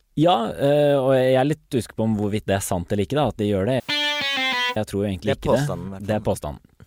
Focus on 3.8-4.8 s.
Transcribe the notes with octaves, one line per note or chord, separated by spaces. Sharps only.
D4
C#4
C4
B3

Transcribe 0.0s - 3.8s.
Ja, øh, og jeg er litt usikker på om hvorvidt det er sant eller ikke, da, at de gjør det.